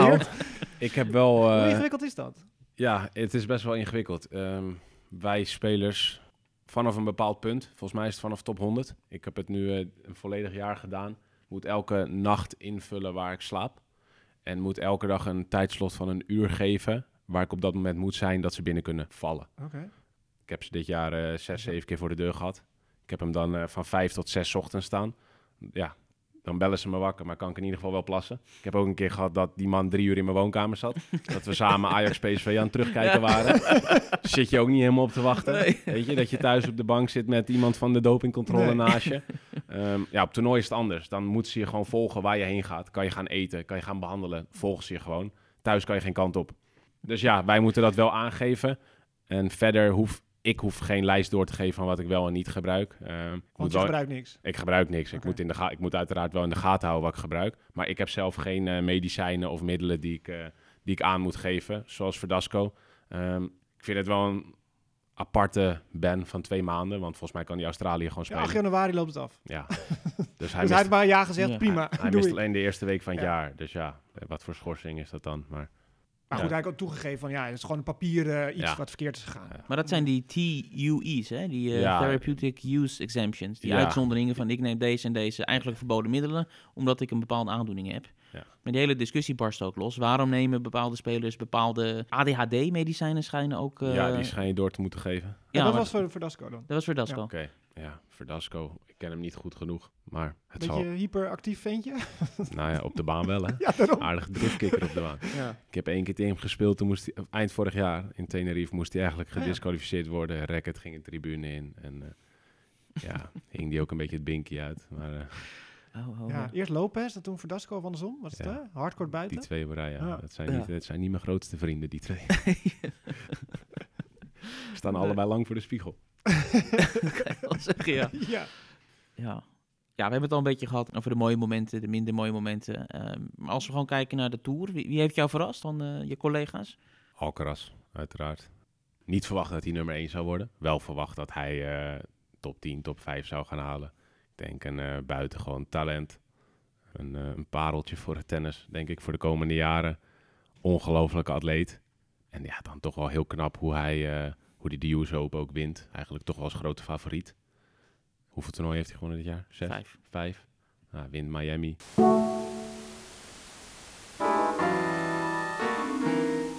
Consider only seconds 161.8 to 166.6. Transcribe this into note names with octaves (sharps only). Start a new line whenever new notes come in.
A3 F#4
G#3 A3 D4 E4 F4 G4 A5
D#4 B4 C6
F#2 E3 G3 F#4 D#5 F5 A5 B5
A3 A#3 F#4 A4
C4 D4 D#4
E3 A#3 A#4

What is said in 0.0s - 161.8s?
Nou, ik heb wel... Hoe eh, ingewikkeld is dat? Ja, het is best wel ingewikkeld. Ehm, wij spelers vanaf een bepaald punt, volgens mij is het vanaf top 100. Ik heb het nu eh, een volledig jaar gedaan. Moet elke nacht invullen waar ik slaap. En moet elke dag een tijdslot van een uur geven waar ik op dat moment moet zijn dat ze binnen kunnen vallen. Oké. Ik heb ze dit jaar eh, zes, zeven keer voor de deur gehad. Ik heb hem dan van vijf tot zes ochtends staan. Ja, dan bellen ze me wakker, maar kan ik in ieder geval wel plassen. Ik heb ook een keer gehad dat die man drie uur in mijn woonkamer zat. dat we samen Ajax PSV aan het terugkijken waren. Zit je ook niet helemaal op te wachten. Nee. Weet je, dat je thuis op de bank zit met iemand van de dopingcontrole Nee. naast je. Ehm, ja, op toernooi is het anders. Dan moeten ze je gewoon volgen waar je heen gaat. Kan je gaan eten, kan je gaan behandelen. Volgen ze je gewoon. Thuis kan je geen kant op. Dus ja, wij moeten dat wel aangeven. En verder hoef ik hoef geen lijst door te geven van wat ik wel en niet gebruik. Ehm, ik Want je wel- gebruikt niks. ik gebruik niks. Ik, moet in de ga ik moet uiteraard wel in de gaten houden wat ik gebruik. Maar ik heb zelf geen eh, medicijnen of middelen die ik, eh, die ik aan moet geven, zoals Verdasco. Ehm, ik vind het wel een aparte ban van twee maanden, want volgens mij kan die Australië gewoon Ja, spelen. 8 januari loopt het af. Ja. Dus hij dus hij heeft maar ja gezegd, Ja. prima. hij mist alleen de eerste week van het Ja. jaar. Dus ja, wat voor schorsing is dat dan? Maar Maar Ja. goed, hij heeft ook toegegeven van ja, het is gewoon een papieren iets Ja. wat verkeerd is gegaan. Ja. Maar dat zijn die TUE's, hè? die eh, Ja. Therapeutic Use Exemptions. Die Ja. uitzonderingen van ik neem deze en deze eigenlijk verboden middelen, omdat ik een bepaalde aandoening heb. Ja. Maar die hele discussie barst ook los. Waarom nemen bepaalde spelers bepaalde ADHD-medicijnen schijnen ook... eh, ja, die schijn je door te moeten geven. Ja, ja, dat maar- was voor, voor Dasco dan. Dat was voor Dasco. Oké, ja, Verdasco. Ik ken hem niet goed genoeg, maar het Beetje zal... hyperactief ventje. Nou ja, op de baan wel, hè. ja, daarom. Aardige driftkikker op de baan. Ja. Ik heb één keer tegen hem gespeeld. Toen moest hij, eind vorig jaar in Tenerife moest hij eigenlijk ja. gedisqualificeerd worden. Racket ging de tribune in. En eh, ja, hing die ook een beetje het binky uit. Maar eh, Oh, oh, Ja, ja. eerst Lopez, en toen voor Dasco of andersom. Was het Ja. Hardcore die buiten. twee op rij, ja, Ja. Dat, zijn Ja. niet, dat zijn niet mijn grootste vrienden, die twee. Staan allebei lang voor de spiegel. Wat zeg je, ja. ja. Ja. ja, we hebben het al een beetje gehad over de mooie momenten, de minder mooie momenten. Ehm, maar als we gewoon kijken naar de Tour, wie, wie heeft jou verrast van eh, je collega's? Alcaraz, uiteraard. Niet verwacht dat hij nummer 1 zou worden. Wel verwacht dat hij eh, top 10, top 5 zou gaan halen. Ik denk een eh, buitengewoon talent. Een, eh, een pareltje voor het tennis, denk ik, voor de komende jaren. Ongelofelijke atleet. En ja, dan toch wel heel knap hoe hij, eh, hoe hij de US Open ook wint. Eigenlijk toch wel als grote favoriet. Hoeveel toernooi heeft hij gewonnen dit jaar? Zes? Vijf. Vijf. Nou, wint Miami.